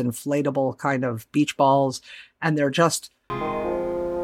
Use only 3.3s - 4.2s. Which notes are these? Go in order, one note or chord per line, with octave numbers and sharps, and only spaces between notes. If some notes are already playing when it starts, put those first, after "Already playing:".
Already playing: C3 G#3 F4 G#4
D#3
F3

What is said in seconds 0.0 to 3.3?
inflatable kind of beach balls and they're just,